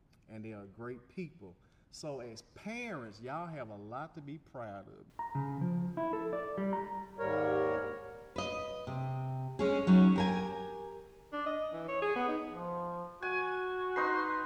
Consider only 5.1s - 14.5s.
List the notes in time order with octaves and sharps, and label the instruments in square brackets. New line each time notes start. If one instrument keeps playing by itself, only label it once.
[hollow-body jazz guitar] A#5
C#3
F3
E4
A4
D5
G3
A#5
[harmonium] D#2 G#2 G3 A#4 C#5
[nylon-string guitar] B4 D#5
C3
G#3 C#4 G#4
F#3 C#4 D#4
G4 A#4 G#5
[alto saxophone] D4
D#5
E3
C#5
G#4
B3
D#4
[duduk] F3
[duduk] F#4 [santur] G#5
[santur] D#4 B4 C6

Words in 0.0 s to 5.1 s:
And they are great people. So, as parents, y'all have a lot to be proud of.